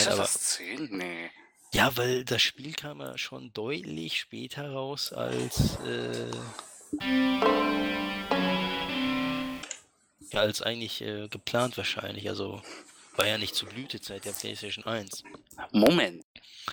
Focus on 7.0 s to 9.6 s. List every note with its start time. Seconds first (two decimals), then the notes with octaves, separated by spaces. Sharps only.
7.01 G3 C4
7.42 A3 D4 C5
8.31 F#3 C#4 B4 G#5
8.89 C4 D4 C6